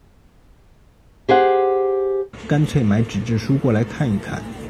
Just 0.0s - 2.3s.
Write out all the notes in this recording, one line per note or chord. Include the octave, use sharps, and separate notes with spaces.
G4 G#4 C5 F#5